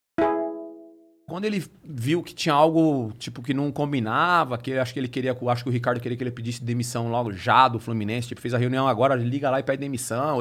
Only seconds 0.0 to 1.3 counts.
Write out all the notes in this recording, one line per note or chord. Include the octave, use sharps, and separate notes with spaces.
E4 G#4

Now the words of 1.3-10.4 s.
quando ele viu que tinha algo, tipo, que não combinava, que acho que ele queria, acho que o Ricardo queria que ele pedisse demissão logo já do Fluminense, tipo, fez a reunião agora, liga lá e pede demissão.